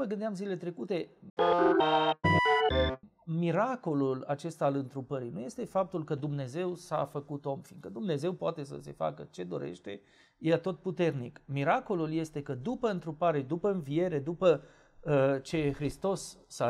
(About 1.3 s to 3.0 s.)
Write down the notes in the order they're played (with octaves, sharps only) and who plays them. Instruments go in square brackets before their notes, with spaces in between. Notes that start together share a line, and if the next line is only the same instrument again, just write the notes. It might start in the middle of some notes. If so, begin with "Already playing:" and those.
[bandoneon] F3 [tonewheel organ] A4 B4 G#5
[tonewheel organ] E4 F#4 G4
[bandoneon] D#3 [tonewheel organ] E5 G5 A#5
[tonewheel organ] G2 D#3 F3 [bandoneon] B5
[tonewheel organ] A4 F#5
[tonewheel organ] D#2 C5 A6 [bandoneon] C3